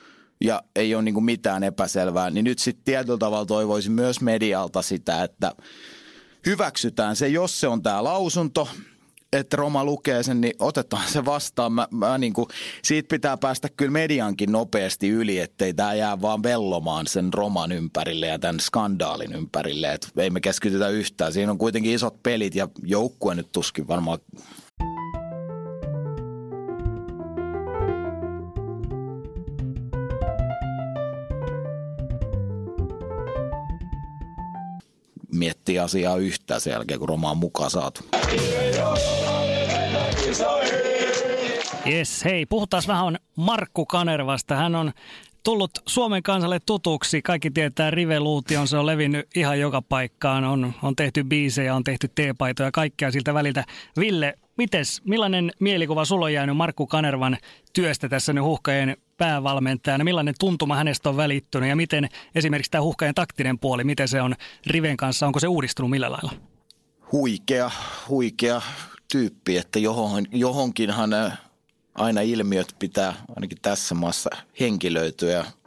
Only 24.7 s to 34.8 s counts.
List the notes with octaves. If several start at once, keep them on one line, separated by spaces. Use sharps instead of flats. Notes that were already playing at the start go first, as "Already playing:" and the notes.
E3 A5
B5
E3 E5
C5
A4
C5
D3 D5
B4
A4
B2
G4
F4
B2
A2
F2
E2
E4
F4
G4
B4
A4
G2 G4
F2 F4
E4
F4
F4
A2 G4
F4
D3 F4
C3 G4
A4
E3
F3
D3
C3
B2
C3 B4
B2 C5
G2 F5
A2 E5
B2 E5
F5
C3 F5
E5
D5
D5
D3 C5
B4
D3
C5
D5
C3 D5
B2 D5
A2 C5
G2 B4
A4
F4
F2 G4
E2 A4
F2 C5
A4
B2 B4
C5
C3 D5
D3 A5
E3
F3
D3
D3
E3
F3 A5
G5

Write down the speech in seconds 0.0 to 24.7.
ja ei ole niin mitään epäselvää. Niin nyt sitten tietyllä tavalla toivoisin myös medialta sitä, että hyväksytään se, jos se on tämä lausunto– että Roma lukee sen, niin otetaan se vastaan. Mä, mä niin kuin, siitä pitää päästä kyllä mediankin nopeasti yli, ettei tämä jää vaan vellomaan sen Roman ympärille ja tämän skandaalin ympärille. Et ei me keskitytä yhtään. Siinä on kuitenkin isot pelit ja joukkue nyt tuskin varmaan